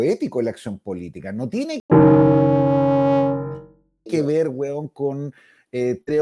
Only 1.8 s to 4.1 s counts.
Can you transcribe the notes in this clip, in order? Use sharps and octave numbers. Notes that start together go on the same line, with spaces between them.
F#1 D#3 C#4